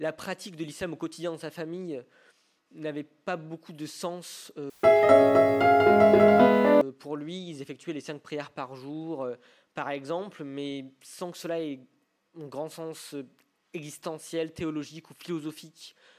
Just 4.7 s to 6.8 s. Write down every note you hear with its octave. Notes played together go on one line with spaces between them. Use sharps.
G#4 E5
D#5
C#4 E5
G#4 E5
G#4 F5
F5
G#3
E5
G#3
E5
F5
B3 E5
D4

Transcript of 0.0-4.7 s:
la pratique de l'islam au quotidien dans sa famille n'avait pas beaucoup de sens